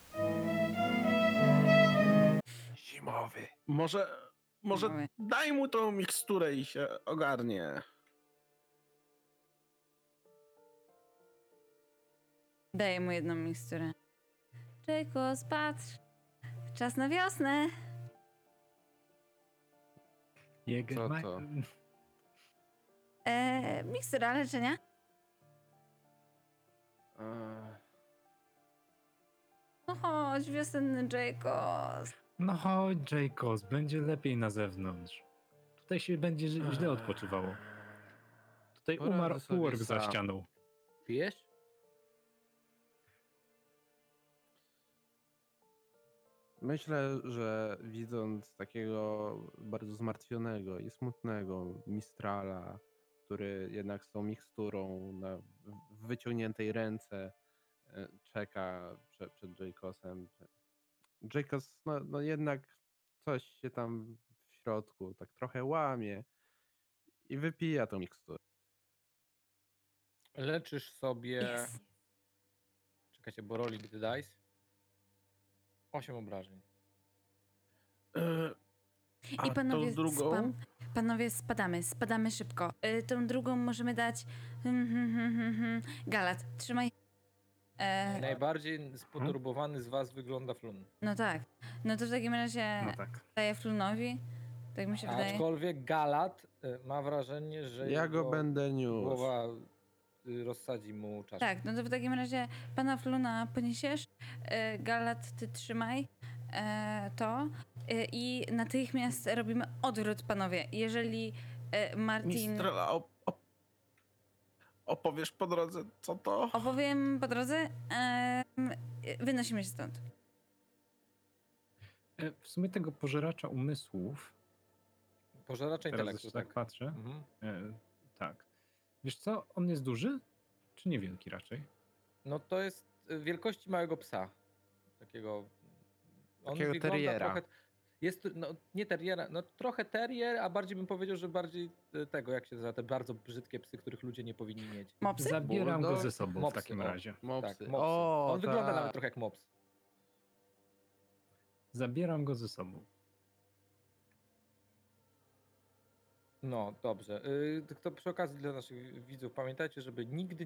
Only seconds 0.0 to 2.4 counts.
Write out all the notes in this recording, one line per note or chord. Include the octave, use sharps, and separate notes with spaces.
G#2 E3 A3 D#5
E5
A2 F#3 B3 F5
E5
D3 G3 B3
E5
C3 D#3 G#3 D#5